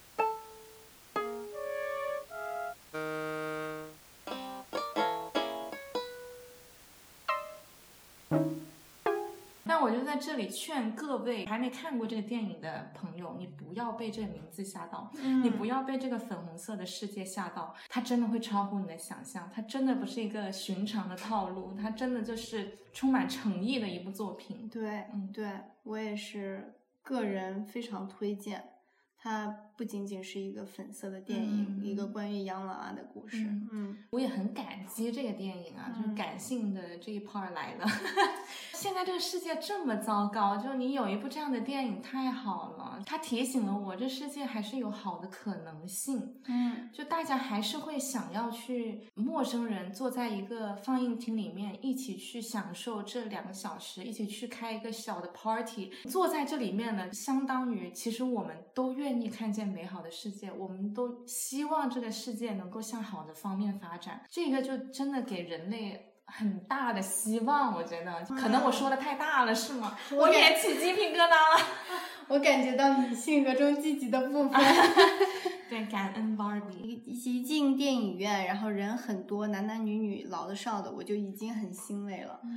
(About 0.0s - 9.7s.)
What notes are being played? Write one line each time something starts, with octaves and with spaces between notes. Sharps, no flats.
A4 A5
A#3 G#4
C#5 D5
G#4 E5 F5
D#3
G3 C4
A#4 C#5 D5
E3 A4 C#5 F5 A#5
A#3 C#4 E4 G#4 D5
C#5
B4
D5 D#5 C6 E6
D#3 C#4 D#4 E4
F4 G4 G#4 G#5